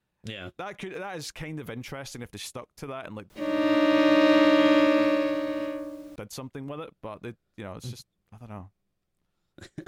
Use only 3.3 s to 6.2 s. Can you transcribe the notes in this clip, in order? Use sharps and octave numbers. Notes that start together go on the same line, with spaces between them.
D4 D#4 C#5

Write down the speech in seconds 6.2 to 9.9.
did something with it. But they, you know, it's just I don't know.